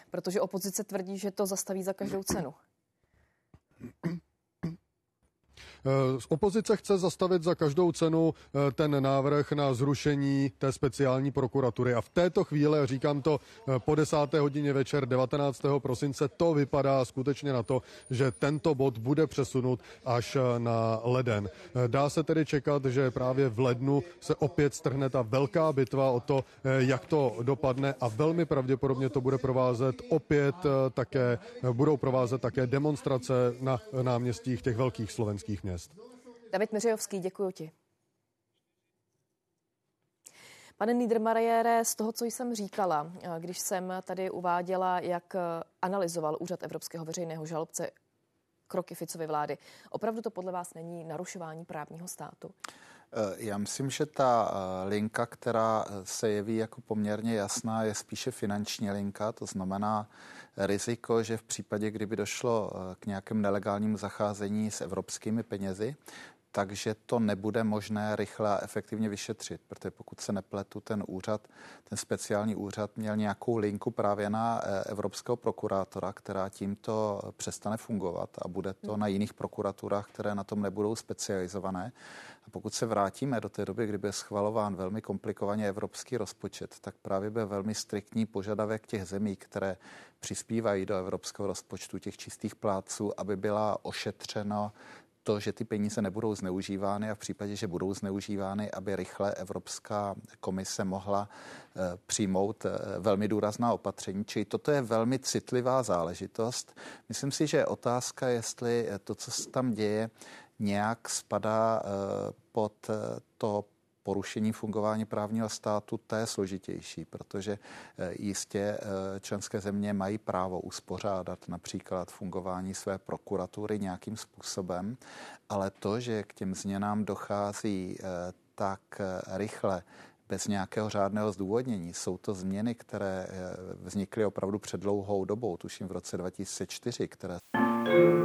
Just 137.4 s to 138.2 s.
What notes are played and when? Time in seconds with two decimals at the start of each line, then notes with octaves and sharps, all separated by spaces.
137.54 A#2 C4
137.86 D3 C5
137.90 E3 F4
138.03 D3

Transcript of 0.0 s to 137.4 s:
Protože opozice tvrdí, že to zastaví za každou cenu. Eh, opozice chce zastavit za každou cenu eh, ten návrh na zrušení té speciální prokuratury. A v této chvíli, říkám to eh, po desáté hodině večer 19. prosince, to vypadá skutečně na to, že tento bod bude přesunut až na leden. Dá se tedy čekat, že právě v lednu se opět strhne ta velká bitva o to, jak to dopadne a velmi pravděpodobně to bude provázet opět také, budou provázet také demonstrace na náměstích těch velkých slovenských měst měst. David Miřejovský, děkuji ti. Pane Niedermayere, z toho, co jsem říkala, když jsem tady uváděla, jak analyzoval Úřad Evropského veřejného žalobce kroky Ficovy vlády, opravdu to podle vás není narušování právního státu? Eh, já myslím, že ta eh, linka, která eh, se jeví jako poměrně jasná, je spíše finanční linka, to znamená riziko, že v případě, kdyby došlo k nějakém nelegálnímu zacházení s evropskými penězi, takže to nebude možné rychle a efektivně vyšetřit, protože pokud se nepletu, ten úřad, ten speciální úřad měl nějakou linku právě na eh, evropského prokurátora, která tímto přestane fungovat a bude to na jiných prokuraturách, které na tom nebudou specializované. A pokud se vrátíme do té doby, kdy byl schvalován velmi komplikovaně evropský rozpočet, tak právě byl velmi striktní požadavek těch zemí, které přispívají do evropského rozpočtu, těch čistých plátců, aby byla ošetřena to, že ty peníze nebudou zneužívány a v případě, že budou zneužívány, aby rychle Evropská komise mohla eh, přijmout eh, velmi důrazná opatření. Čili toto je velmi citlivá záležitost. Myslím si, že otázka, jestli to, co se tam děje, nějak spadá eh, pod to porušení fungování právního státu, to je složitější, protože eh, jistě eh, členské země mají právo uspořádat například fungování své prokuratury nějakým způsobem, ale to, že k těm změnám dochází eh, tak rychle, bez nějakého řádného zdůvodnění. Jsou to změny, které eh, vznikly opravdu před dlouhou dobou, tuším v roce 2004, které